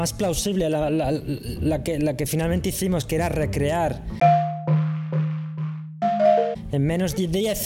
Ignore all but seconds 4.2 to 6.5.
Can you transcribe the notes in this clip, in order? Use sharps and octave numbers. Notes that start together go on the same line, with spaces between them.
D#3 F5
D#3
D#3
D#3
G#3 F5
D#5
F5
A#4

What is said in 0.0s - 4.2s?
más plausible, la, la- la que, la que finalmente hicimos, que era recrear